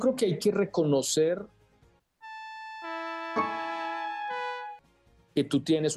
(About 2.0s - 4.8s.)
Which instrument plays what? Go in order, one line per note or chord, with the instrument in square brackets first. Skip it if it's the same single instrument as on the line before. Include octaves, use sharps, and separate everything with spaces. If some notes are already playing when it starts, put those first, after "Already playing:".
[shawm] A5
[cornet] E4
[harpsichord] A3 D#4 C#6 [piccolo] G#5
[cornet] B4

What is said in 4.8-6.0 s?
que tú tienes